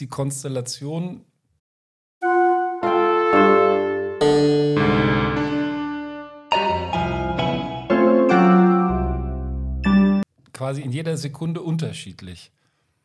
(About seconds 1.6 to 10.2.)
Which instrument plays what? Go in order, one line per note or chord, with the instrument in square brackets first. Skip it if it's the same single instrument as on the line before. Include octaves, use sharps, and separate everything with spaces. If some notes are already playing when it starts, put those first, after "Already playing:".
[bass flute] F4 [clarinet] F#5
[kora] F4 G5 [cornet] A4
[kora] G2 C5
[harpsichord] D3
[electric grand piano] C2 G#2
D4
[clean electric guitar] G3 F#4 D5 D#5 A#5
F2
C2 F2 C3 F3 E4 G#5
B1 C#3 B3 E4 G#5
[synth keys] A3 C4 C#4 F4 C5 C#5
F#3 F4 F#5 G5 D6 E6
C2
G3 D4 A6 E7